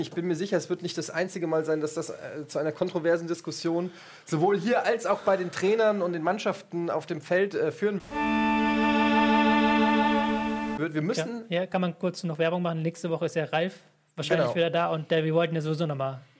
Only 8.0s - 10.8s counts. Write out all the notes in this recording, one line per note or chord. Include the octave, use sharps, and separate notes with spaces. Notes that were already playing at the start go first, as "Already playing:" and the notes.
A3 D4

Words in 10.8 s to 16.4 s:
wird. Wir Ja, müssen, ja, kann man kurz noch Werbung machen. Nächste Woche ist ja Ralf wahrscheinlich Genau. wieder da und der, wir wollten ja sowieso nochmal,